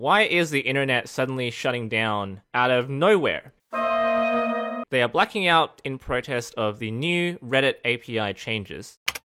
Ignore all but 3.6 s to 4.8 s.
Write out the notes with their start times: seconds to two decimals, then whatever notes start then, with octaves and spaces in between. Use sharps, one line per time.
3.73 A#3 C5 D#5 E5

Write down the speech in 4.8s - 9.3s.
They are blacking out in protest of the new Reddit API changes.